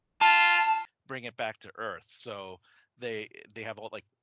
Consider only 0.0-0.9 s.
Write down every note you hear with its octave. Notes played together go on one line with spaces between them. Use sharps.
F4 A5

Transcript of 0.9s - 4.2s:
bring it back to Earth. So they they have all like